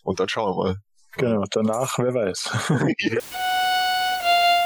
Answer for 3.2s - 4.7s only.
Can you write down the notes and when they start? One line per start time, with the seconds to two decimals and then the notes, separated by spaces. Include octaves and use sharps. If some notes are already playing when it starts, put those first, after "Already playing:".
3.36 F#5
4.23 F5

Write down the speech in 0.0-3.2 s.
Und dann schauen wir mal. Genau, danach, wer weiß.